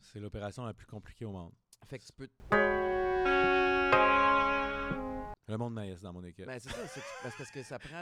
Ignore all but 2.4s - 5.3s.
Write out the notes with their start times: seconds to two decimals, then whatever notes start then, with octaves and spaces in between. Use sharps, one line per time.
2.52 G#3 F#4 C#5 G5 B5
3.26 C#4
3.92 G#3 C5 D#5
4.88 C4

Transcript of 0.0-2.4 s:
C'est l'opération la plus compliquée au monde. Fait que tu peux.